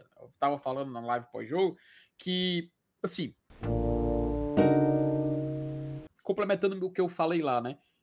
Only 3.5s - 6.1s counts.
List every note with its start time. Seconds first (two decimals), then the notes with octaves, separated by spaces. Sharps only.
3.63 A1 A#2 D3
4.57 C#3 D4 D#4 F#4 A#4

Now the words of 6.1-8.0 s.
complementando o que eu falei lá, né?